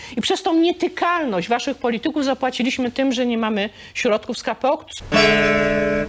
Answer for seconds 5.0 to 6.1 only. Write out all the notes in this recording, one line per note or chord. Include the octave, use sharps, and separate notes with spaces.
D3 G#3 E5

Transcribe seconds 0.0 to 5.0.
I przez tą nietykalność waszych polityków zapłaciliśmy tym, że nie mamy środków z KPO, z